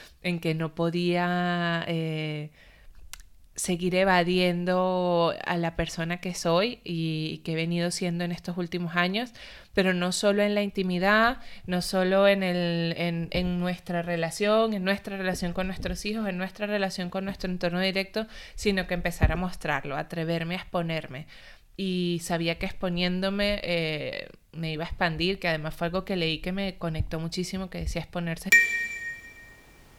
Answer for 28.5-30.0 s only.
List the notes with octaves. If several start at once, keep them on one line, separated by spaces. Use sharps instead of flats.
A#6 D7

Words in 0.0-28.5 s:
en que no podía... Eh, seguir evadiendo a la persona que soy y, que he venido siendo en estos últimos años, pero no solo en la intimidad, no solo en, el, en, nuestra relación, en nuestra relación con nuestros hijos, en nuestra relación con nuestro entorno directo, sino que empezar a mostrarlo, atreverme a exponerme, y sabía que exponiéndome eh, me iba a expandir, que además fue algo que leí que me conectó muchísimo, que decía exponerse,